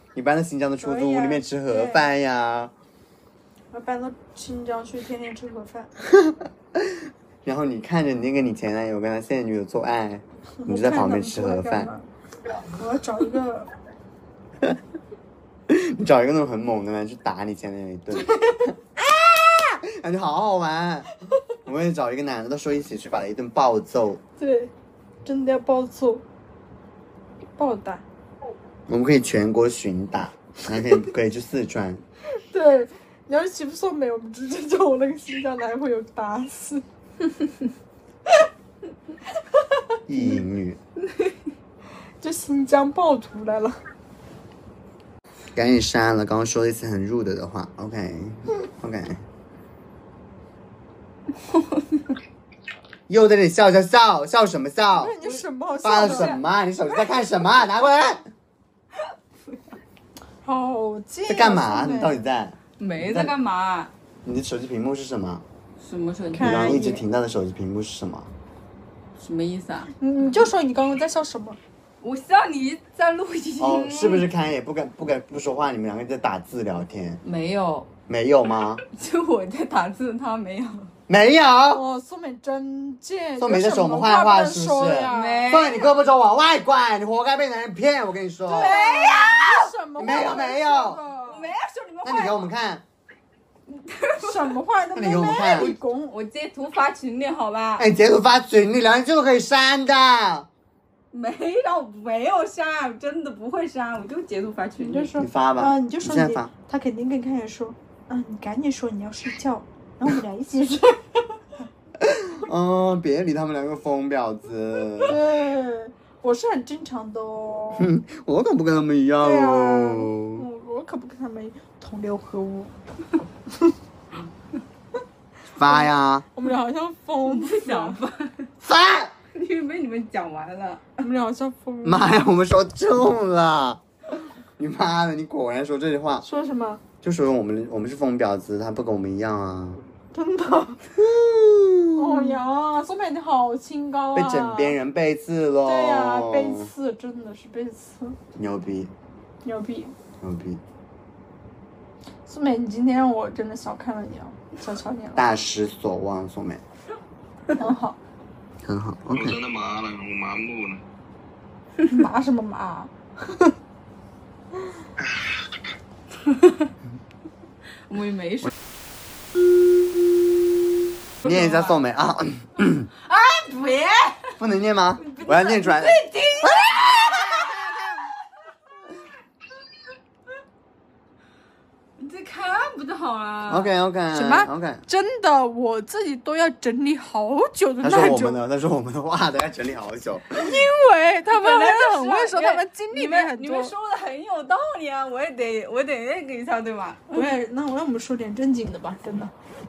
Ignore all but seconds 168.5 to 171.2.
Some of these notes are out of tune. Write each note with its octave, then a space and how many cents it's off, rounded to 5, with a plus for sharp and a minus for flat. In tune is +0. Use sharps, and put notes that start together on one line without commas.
F4 +35
F4 +5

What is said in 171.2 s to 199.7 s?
我念一下宋。美啊，别，不能念吗？我要念出来。你再看 不就好了 OK OK 什么 OK，真的，我自己都要整理好久的他那种，说我们的，他说我们的话都要整理好久。因为他们本来会就是很会说，他们经历面很多们你们。说的很有道理啊，我也得我得那个一下对吧？我也，那我让我们说点正经的吧，真的。